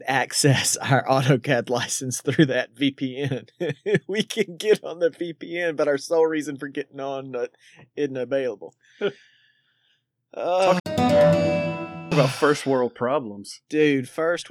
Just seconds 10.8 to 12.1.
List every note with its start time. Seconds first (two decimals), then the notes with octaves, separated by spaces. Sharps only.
10.86 D#4
10.98 B3
11.09 D4
11.21 E3
11.33 E4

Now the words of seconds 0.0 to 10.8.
access our AutoCAD license through that VPN. we can get on the VPN, but our sole reason for getting on uh, isn't available. Talk